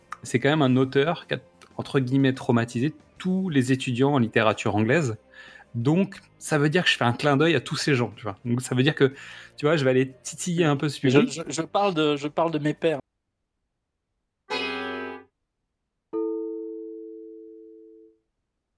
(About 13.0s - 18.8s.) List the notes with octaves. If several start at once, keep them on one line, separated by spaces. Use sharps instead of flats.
F#2 B3 C4 G4 G#4 B4
E4 A4